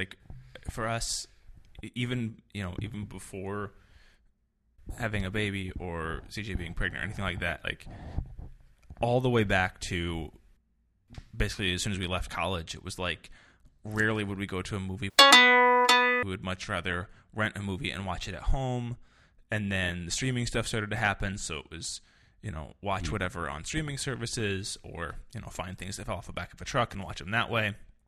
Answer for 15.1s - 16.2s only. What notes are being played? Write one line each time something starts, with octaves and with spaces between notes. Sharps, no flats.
C#4
B3
B3